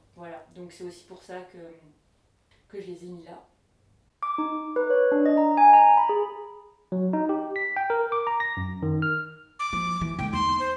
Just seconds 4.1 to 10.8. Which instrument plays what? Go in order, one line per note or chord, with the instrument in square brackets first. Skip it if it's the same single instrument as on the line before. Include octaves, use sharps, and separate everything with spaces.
[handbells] D6
D#4
B4
C#5
D4
D#5
A#5
G#5
A#5
B5
G#4
[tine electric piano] F#3
D#4
G4
B6
G5
A#4
D6
A#5
A#6
F#2
D#3
F6
[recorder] D6
[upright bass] F3
E3
[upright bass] D3 G#3 [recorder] G5
[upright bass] E2 D#4 [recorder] C6
[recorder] C5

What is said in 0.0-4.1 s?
Voilà. Donc c'est aussi pour ça que, que je les ai mis là.